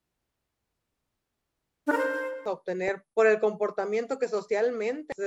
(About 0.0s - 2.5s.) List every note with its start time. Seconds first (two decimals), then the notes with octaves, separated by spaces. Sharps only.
1.87 D4
1.92 A#4
1.97 C5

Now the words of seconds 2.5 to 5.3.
a obtener por el comportamiento que socialmente